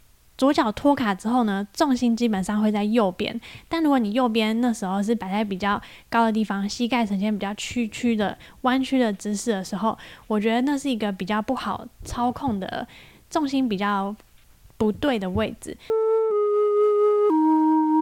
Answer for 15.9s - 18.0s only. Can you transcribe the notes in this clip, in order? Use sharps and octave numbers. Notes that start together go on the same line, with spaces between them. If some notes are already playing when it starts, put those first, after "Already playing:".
Already playing: A4
G#4
D#4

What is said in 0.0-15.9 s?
左脚托卡之后呢，重心基本上会在右边。但如果你右边那时候是摆在比较高的地方，膝盖呈现比较曲曲的弯曲的姿势的时候，我觉得那是一个比较不好操控的重心比较不对的位置。